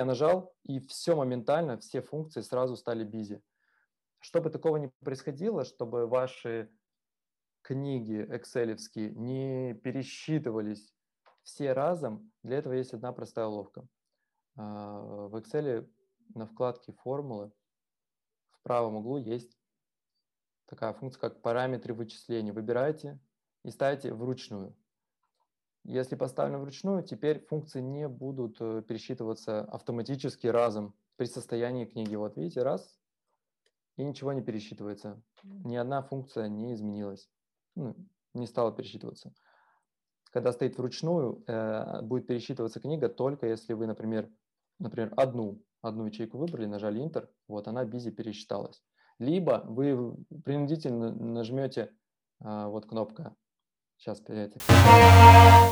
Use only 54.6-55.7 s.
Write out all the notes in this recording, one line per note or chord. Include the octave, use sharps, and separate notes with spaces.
F#2 A#2
G#2 A#3
F#2
A#3